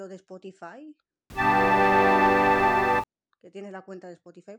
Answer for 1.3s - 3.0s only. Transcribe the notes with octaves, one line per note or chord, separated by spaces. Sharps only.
G2 B2 G4 A5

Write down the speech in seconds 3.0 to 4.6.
que tienes la cuenta de Spotify,